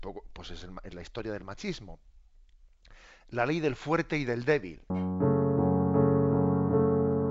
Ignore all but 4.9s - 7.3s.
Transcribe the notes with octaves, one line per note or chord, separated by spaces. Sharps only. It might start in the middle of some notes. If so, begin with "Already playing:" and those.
Already playing: F#2
C#3 A3
F#2
C#3 A3
F#2
C#3 A3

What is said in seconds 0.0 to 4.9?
poco, pues es, la historia del machismo. La ley del fuerte y del débil,